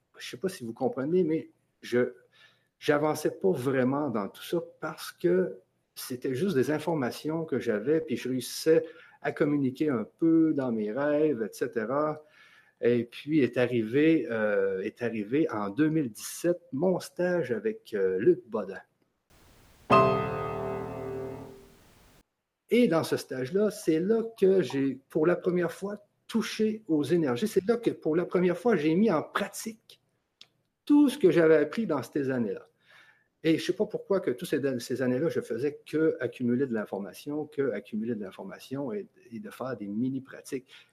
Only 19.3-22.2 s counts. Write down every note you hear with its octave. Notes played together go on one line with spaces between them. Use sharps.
D#1 C2 E5 C6 D#6 E7